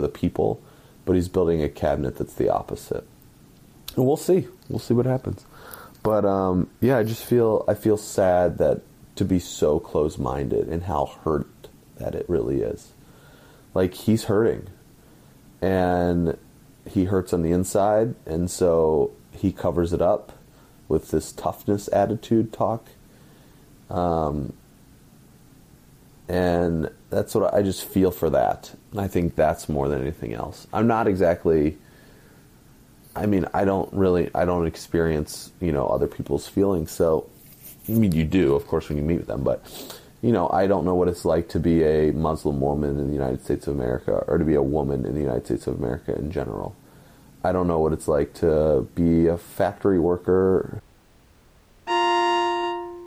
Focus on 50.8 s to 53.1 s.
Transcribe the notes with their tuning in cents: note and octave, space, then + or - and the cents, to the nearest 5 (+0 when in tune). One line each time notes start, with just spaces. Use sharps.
F4 +0 A#5 +0